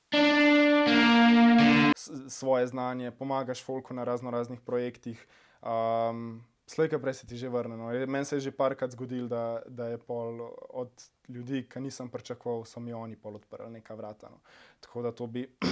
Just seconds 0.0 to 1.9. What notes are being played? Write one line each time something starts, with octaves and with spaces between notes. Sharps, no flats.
D4
A#3
D3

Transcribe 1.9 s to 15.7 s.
svoje znanje, pomagaš folku na razno raznih projektih, um, Slejka prej se ti že vrne. No. Meni se je že parkrat zgodilo, da, da je pol od ljudi, ki nisem pričakoval, so mi oni pol odprli neka vrata. No. Tako da to bi